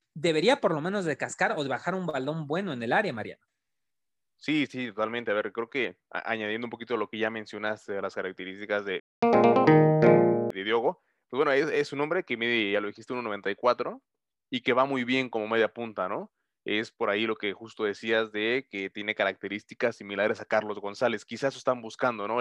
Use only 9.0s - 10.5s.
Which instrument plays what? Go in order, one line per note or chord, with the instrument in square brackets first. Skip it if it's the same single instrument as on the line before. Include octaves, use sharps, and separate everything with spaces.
[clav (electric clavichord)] A#3
A#2 G#3 C4
A#3
C4
D#3 D#4
A#2 F3 G#3